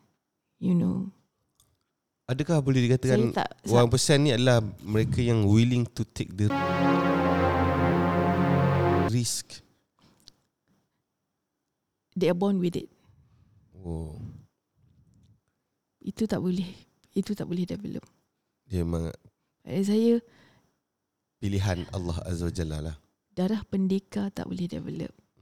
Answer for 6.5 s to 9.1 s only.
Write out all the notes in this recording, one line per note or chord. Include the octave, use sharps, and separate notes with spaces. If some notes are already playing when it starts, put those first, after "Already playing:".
Already playing: F#2 C#3 F3 C#4
F2 D#3 C4
F2 C#3 F3
F#2 C#3 F3